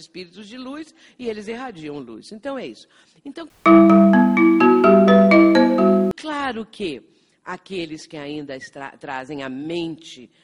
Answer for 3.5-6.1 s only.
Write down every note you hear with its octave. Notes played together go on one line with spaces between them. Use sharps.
G3 E4
G3
B3
E4
B3 F#4
G3 G4
G3 B4
E4 D#5
B3 C5
G3 F#4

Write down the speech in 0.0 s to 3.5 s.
espíritos de luz e eles irradiam luz. Então, é isso. Então,